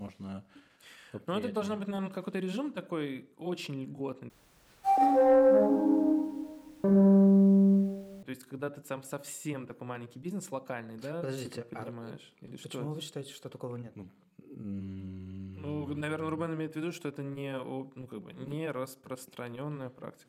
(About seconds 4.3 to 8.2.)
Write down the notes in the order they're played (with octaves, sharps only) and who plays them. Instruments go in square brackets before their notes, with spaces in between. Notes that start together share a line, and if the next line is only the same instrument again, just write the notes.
[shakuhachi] G5
C#4
[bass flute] C5
G#3
D#4
[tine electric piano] G3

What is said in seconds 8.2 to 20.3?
То есть, когда ты там совсем такой маленький бизнес, локальный, да, Подождите, ты а понимаешь? Или что? Почему вы считаете, что такого нет? М, Ну, наверное, Рубен имеет в виду, что это не, ну, как бы, не распространенная практика.